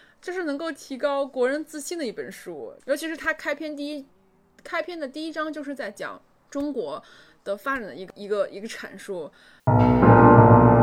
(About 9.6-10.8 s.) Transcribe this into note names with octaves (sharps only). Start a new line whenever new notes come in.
B1
A#2 F3 A#3 D4
B1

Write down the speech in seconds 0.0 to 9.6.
就是能够提高国人自信的一本书。尤其是它开篇第一，开篇的第一章就是在讲中国的发展的一个一个一个阐述。